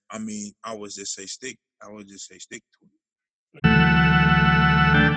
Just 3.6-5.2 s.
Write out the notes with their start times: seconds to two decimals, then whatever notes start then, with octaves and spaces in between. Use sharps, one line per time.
3.64 D2 E3 F#3 A3 F#5 E6
4.94 D3 G5 A5